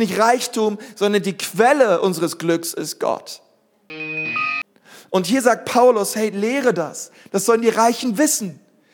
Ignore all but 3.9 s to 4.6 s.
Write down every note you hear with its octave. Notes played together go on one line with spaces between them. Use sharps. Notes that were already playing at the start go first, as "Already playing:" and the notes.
Already playing: D#3
D#7
D#7
A#2
C#3 D#6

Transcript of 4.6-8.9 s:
Und hier sagt Paulus, hey, lehre das. Das sollen die Reichen wissen.